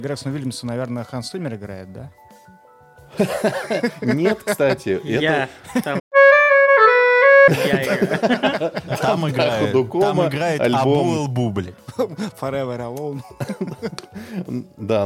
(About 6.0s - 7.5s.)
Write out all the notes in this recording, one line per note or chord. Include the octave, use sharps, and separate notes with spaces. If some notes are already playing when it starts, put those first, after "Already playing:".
C#5
D5
C#5
C#5
A4
B4
C#5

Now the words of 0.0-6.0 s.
Грексона Вильямса, наверное, Ханс Циммер играет, да? Нет, кстати. Я. Там